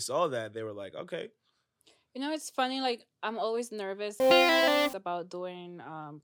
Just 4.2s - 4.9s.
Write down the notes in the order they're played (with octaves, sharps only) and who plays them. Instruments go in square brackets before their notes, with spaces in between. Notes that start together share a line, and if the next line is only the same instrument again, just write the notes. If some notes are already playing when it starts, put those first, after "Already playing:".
Already playing: [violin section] C4 C5
[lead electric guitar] F4
E4
D4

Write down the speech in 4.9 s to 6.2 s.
about doing um,